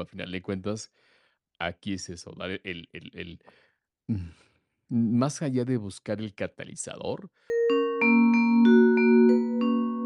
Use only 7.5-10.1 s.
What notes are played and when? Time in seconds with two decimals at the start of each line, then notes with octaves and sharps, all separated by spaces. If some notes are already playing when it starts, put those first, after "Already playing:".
Already playing: A#4
7.70 C#4
8.02 A#3
8.34 A#3
8.65 F#4
8.97 A#3
9.29 B4
9.61 C#4